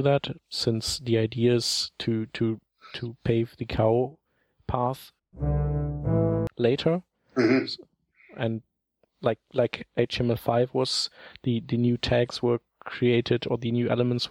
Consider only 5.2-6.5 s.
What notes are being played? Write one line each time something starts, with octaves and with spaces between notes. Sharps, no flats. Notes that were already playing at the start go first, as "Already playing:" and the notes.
C2 D3
A1 E3 G#3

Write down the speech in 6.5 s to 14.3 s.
later. Mm-hmm. And like, like HTML5 was the, the new tags were created or the new elements